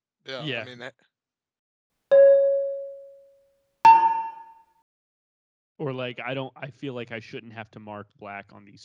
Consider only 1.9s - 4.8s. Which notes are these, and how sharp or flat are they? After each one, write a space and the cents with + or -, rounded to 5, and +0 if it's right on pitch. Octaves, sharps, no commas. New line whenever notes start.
C#5 -5
A5 +45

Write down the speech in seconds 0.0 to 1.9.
yeah, Yeah. I mean that,